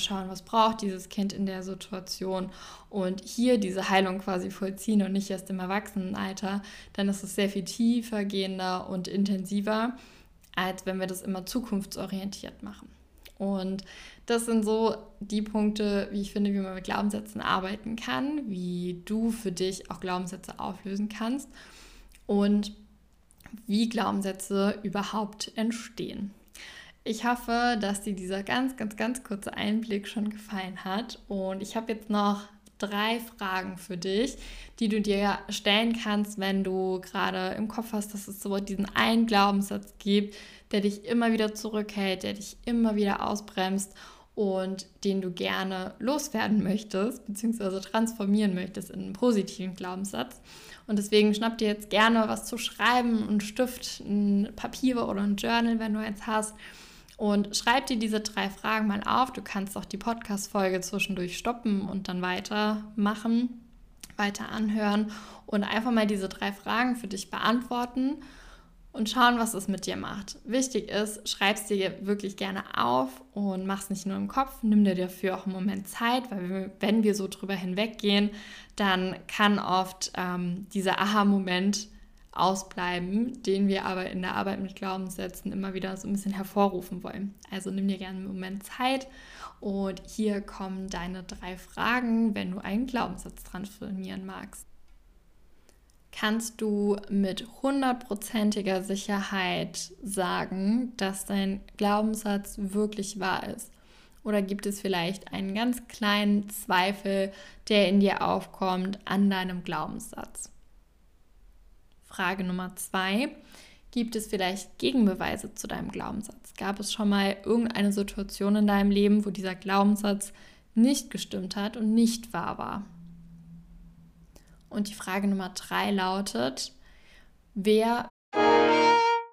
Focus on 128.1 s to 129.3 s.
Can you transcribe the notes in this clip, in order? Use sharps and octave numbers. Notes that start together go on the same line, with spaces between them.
A#2 A#3 D#4 G#4
A#4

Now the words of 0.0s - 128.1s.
schauen, was braucht dieses Kind in der Situation und hier diese Heilung quasi vollziehen und nicht erst im Erwachsenenalter, dann ist es sehr viel tiefer gehender und intensiver, als wenn wir das immer zukunftsorientiert machen. Und das sind so die Punkte, wie ich finde, wie man mit Glaubenssätzen arbeiten kann, wie du für dich auch Glaubenssätze auflösen kannst und wie Glaubenssätze überhaupt entstehen. Ich hoffe, dass dir dieser ganz, ganz, ganz kurze Einblick schon gefallen hat. Und ich habe jetzt noch drei Fragen für dich, die du dir stellen kannst, wenn du gerade im Kopf hast, dass es so diesen einen Glaubenssatz gibt, der dich immer wieder zurückhält, der dich immer wieder ausbremst und den du gerne loswerden möchtest, beziehungsweise transformieren möchtest in einen positiven Glaubenssatz. Und deswegen schnapp dir jetzt gerne was zu schreiben, einen Stift, ein Papier oder ein Journal, wenn du eins hast und schreib dir diese drei Fragen mal auf. Du kannst auch die Podcast-Folge zwischendurch stoppen und dann weitermachen, weiter anhören und einfach mal diese drei Fragen für dich beantworten und schauen, was es mit dir macht. Wichtig ist, schreib es dir wirklich gerne auf und mach es nicht nur im Kopf. Nimm dir dafür auch einen Moment Zeit, weil wenn wir so drüber hinweggehen, dann kann oft ähm, dieser Aha-Moment ausbleiben, den wir aber in der Arbeit mit Glaubenssätzen immer wieder so ein bisschen hervorrufen wollen. Also nimm dir gerne einen Moment Zeit und hier kommen deine drei Fragen, wenn du einen Glaubenssatz transformieren magst. Kannst du mit hundertprozentiger Sicherheit sagen, dass dein Glaubenssatz wirklich wahr ist? Oder gibt es vielleicht einen ganz kleinen Zweifel, der in dir aufkommt an deinem Glaubenssatz? Frage Nummer zwei. Gibt es vielleicht Gegenbeweise zu deinem Glaubenssatz? Gab es schon mal irgendeine Situation in deinem Leben, wo dieser Glaubenssatz nicht gestimmt hat und nicht wahr war? Und die Frage Nummer drei lautet, wer